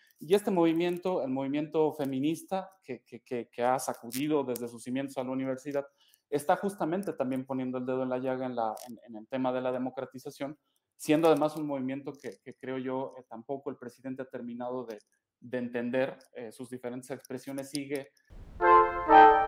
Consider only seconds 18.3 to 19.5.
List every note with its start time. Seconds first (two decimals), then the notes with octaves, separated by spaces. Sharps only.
18.60 F4 A4 C5
19.08 D#4 A4 D5 G5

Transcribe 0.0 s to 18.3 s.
Y este movimiento, el movimiento feminista que, que, que, que ha sacudido desde sus cimientos a la universidad, está justamente también poniendo el dedo en la llaga en, la, en, el tema de la democratización, siendo además un movimiento que, creo yo eh, tampoco el presidente ha terminado de, de entender eh, sus diferentes expresiones, sigue